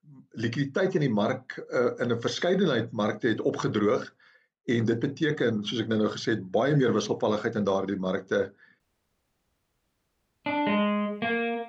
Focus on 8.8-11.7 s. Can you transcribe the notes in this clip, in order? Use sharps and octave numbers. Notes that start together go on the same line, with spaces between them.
D4
G#3
A#3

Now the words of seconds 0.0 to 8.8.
likwiditeit in die mark uh, in 'n verskeidenheid markte het opgedroog en dit beteken soos ek nou nou gesê het baie meer wisselvalligheid in daardie markte.